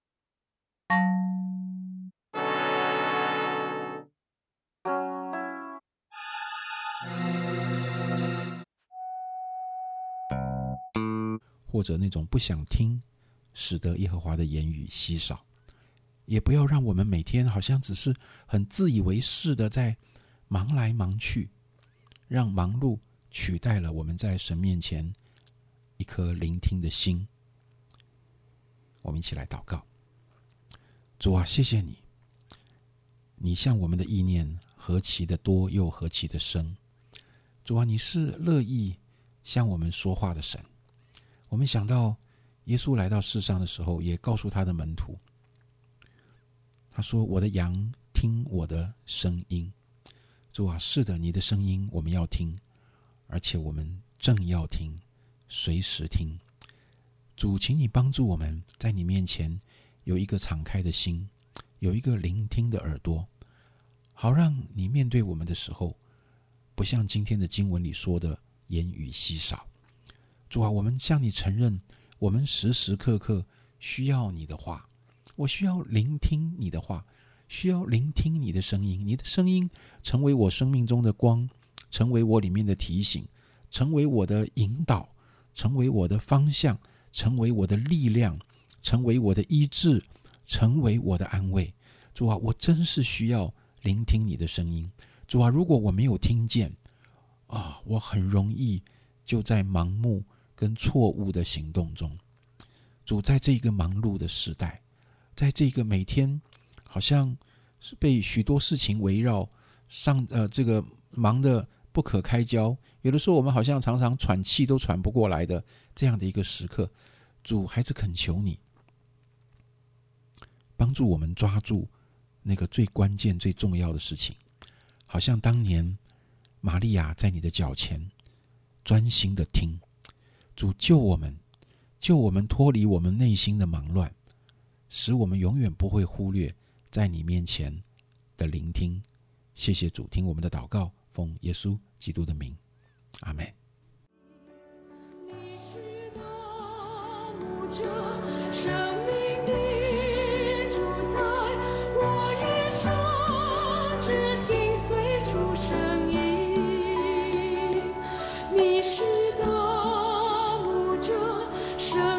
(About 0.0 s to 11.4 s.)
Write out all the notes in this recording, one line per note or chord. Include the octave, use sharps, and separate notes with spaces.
F#3 F5 A5 C#6 A#6
B2 D3 F#3 C#4 D#4 A4
F#3 C#4
E4
G#5 A5 D#6 F6 F#6
B2 F3 F5 E6 A#6
F#5
C2
A2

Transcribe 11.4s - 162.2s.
或者那种不想听，使得耶和华的言语稀少；也不要让我们每天好像只是很自以为是的在忙来忙去，让忙碌取代了我们在神面前一颗聆听的心。我们一起来祷告，主啊，谢谢你，你向我们的意念何其的多，又何其的深。主啊，你是乐意向我们说话的神。我们想到耶稣来到世上的时候，也告诉他的门徒，他说：“我的羊听我的声音。”主啊，是的，你的声音我们要听，而且我们正要听，随时听。主，请你帮助我们在你面前有一个敞开的心，有一个聆听的耳朵，好让你面对我们的时候，不像今天的经文里说的言语稀少。主啊，我们向你承认，我们时时刻刻需要你的话，我需要聆听你的话，需要聆听你的声音，你的声音成为我生命中的光，成为我里面的提醒，成为我的引导，成为我的方向。成为我的力量，成为我的医治，成为我的安慰。主啊，我真是需要聆听你的声音。主啊，如果我没有听见，啊，我很容易就在盲目跟错误的行动中。主，在这个忙碌的时代，在这个每天好像是被许多事情围绕，上呃，这个忙的不可开交，有的时候我们好像常常喘气都喘不过来的这样的一个时刻。主，孩子恳求你帮助我们抓住那个最关键、最重要的事情，好像当年玛利亚在你的脚前专心的听。主救我们，救我们脱离我们内心的忙乱，使我们永远不会忽略在你面前的聆听。谢谢主，听我们的祷告，奉耶稣基督的名，阿门。我